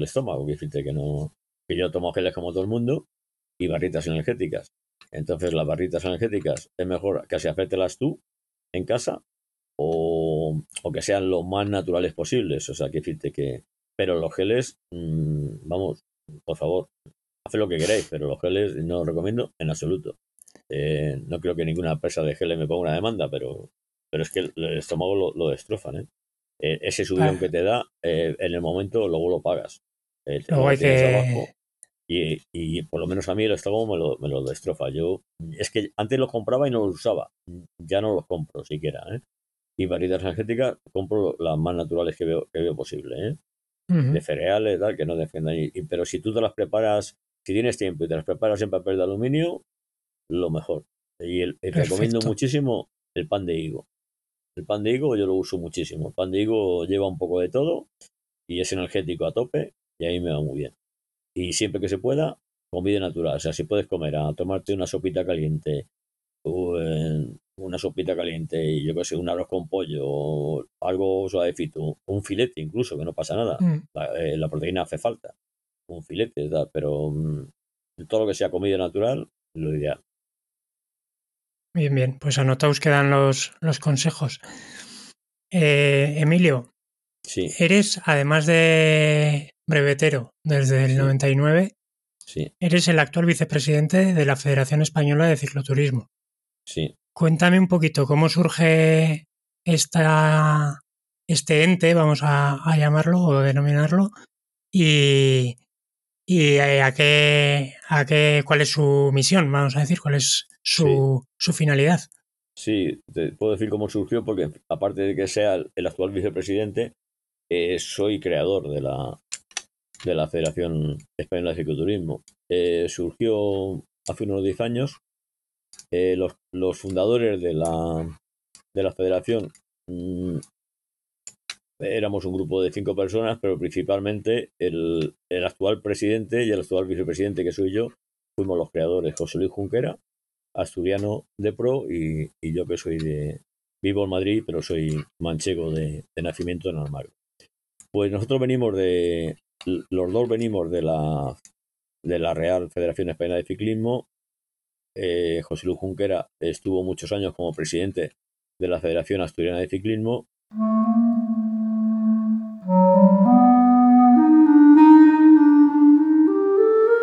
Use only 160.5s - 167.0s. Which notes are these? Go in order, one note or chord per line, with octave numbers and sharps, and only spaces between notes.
A3
A#3
A3
F#3
G3
B3
D#4
D4
D#4
D#4
D4
D4
D#4
G4
A4
A#4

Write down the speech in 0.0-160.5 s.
el estómago, que fíjate que no, que yo tomo geles como todo el mundo y barritas energéticas. Entonces las barritas energéticas es mejor casi hacértelas tú en casa o, o que sean lo más naturales posibles, o sea, que fíjate que... Pero los geles, mm, vamos, por favor, haced lo que queráis, pero los geles no os recomiendo en absoluto. Eh, no creo que ninguna empresa de geles me ponga una demanda, pero, pero es que el, el estómago lo, lo destrozan. ¿eh? Eh, ese subidón Ah. que te da, eh, en el momento luego lo pagas. Luego hay que- abajo y, y por lo menos a mí el estómago me lo, me lo destroza. Yo es que antes los compraba y no los usaba. Ya no los compro siquiera. ¿eh? y variedades energéticas compro las más naturales que veo, que veo posible, ¿eh? De cereales, tal, que no defiendan. Y, pero si tú te las preparas, si tienes tiempo y te las preparas en papel de aluminio, lo mejor. Y el, recomiendo muchísimo el pan de higo. El pan de higo yo lo uso muchísimo. El pan de higo lleva un poco de todo y es energético a tope y ahí me va muy bien. Y siempre que se pueda, comida natural. O sea, si puedes comer a tomarte una sopita caliente o una sopita caliente y yo qué sé, un arroz con pollo o algo suavecito, un filete incluso, que no pasa nada. Mm. Eh, la, proteína hace falta. Un filete, pero mm, todo lo que sea comida natural, lo ideal. Bien, bien, pues anotaos quedan los, los consejos. Eh, Emilio, sí. eres, además de brevetero desde el 99, sí. eres el actual vicepresidente de la Federación Española de Cicloturismo. Sí. Cuéntame un poquito cómo surge esta, este ente, vamos a, a llamarlo o denominarlo, y, y eh, a qué, a qué, cuál es su misión, vamos a decir, cuál es su, su finalidad. Sí, te puedo decir cómo surgió, porque aparte de que sea el actual vicepresidente, eh, soy creador de la, de la Federación Española de Cicloturismo. Eh, surgió hace unos 10 años. los, los, fundadores de la, de la federación mm, éramos un grupo de cinco personas, pero principalmente el, el, actual presidente y el actual vicepresidente, que soy yo, fuimos los creadores, José Luis Junquera, asturiano de pro, y, yo que soy de... Vivo en Madrid, pero soy manchego de, nacimiento en Almagro. Pues nosotros venimos de... Los dos venimos de la, de la Real Federación Española de Ciclismo. Eh, José Luis Junquera estuvo muchos años como presidente de la Federación Asturiana de Ciclismo